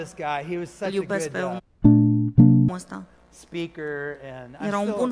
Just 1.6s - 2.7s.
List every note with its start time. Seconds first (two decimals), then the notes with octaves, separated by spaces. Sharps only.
1.84 A#2 A3 D4
2.38 C3 F#3 A#3 D4